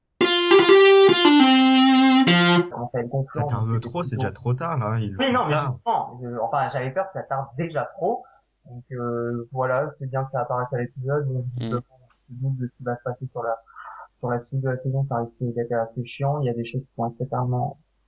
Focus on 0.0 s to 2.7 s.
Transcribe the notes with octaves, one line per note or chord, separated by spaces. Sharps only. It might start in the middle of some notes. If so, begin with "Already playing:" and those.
F4
G4
F4
G4
F4
D4
C4
F3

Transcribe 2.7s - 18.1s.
commence à être gonflant. Ça tarde trop, c'est déjà trop tard, là. Il oui, non, mais je- enfin, j'avais peur que ça tarde déjà trop. Donc euh, voilà, c'est bien que ça apparaisse à l'épisode. Donc Mm. je doute de ce qui va se passer sur la sur la suite de la saison, ça risque d'être assez chiant. Il y a des choses qui vont être certainement